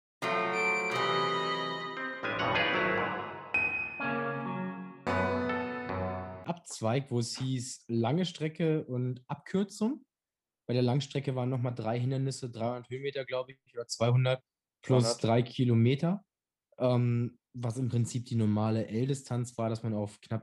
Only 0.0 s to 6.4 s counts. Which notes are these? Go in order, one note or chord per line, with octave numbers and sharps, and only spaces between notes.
F3 F#3 A3
D7
C3 E3 D#5 B5
C4
A1 G3 G#3 D4 G4 G#5
B1 G2 B2 E3 F#5 A#5
D#4 F4 G#4 B4 C#5 D5
G#1 F#3 A3 E4 A#5
G#2 D3
D#7
C#3 A#3 C#4
F#3
F#2 A3 B3 B4
A4
F#2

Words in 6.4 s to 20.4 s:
Abzweig, wo es hieß lange Strecke und Abkürzung. Bei der Langstrecke waren nochmal drei Hindernisse, 300 Höhenmeter, glaube ich, oder 200 plus 200. drei Kilometer. Ähm, was im Prinzip die normale L-Distanz war, dass man auf knapp